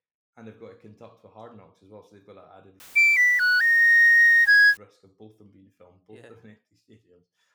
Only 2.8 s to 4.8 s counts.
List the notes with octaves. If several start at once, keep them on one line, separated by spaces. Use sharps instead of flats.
D7
B6
F#6
A#6
G#6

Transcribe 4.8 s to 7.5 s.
risk of both of them being filmed, both yeah. of them empty stadiums.